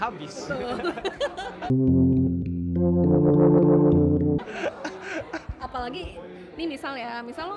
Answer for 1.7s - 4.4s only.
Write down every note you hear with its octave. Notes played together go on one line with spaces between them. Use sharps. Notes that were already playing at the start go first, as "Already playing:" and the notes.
Already playing: C3
F2
F2
F2
F3
D3
F3
D3
F2
D3